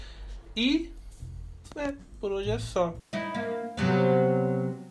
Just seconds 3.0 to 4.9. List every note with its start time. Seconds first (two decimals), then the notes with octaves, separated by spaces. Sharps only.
3.13 D#4 E4
3.35 A#3
3.77 C3 F#3 B3